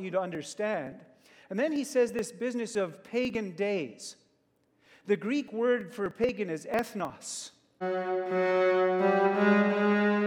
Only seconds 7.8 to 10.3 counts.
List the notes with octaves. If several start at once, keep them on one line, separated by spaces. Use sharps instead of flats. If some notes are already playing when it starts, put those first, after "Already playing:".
Already playing: F#3
F#3
G3
G#3
G#3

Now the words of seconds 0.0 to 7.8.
you to understand. And then he says this business of pagan days. The Greek word for pagan is ethnos.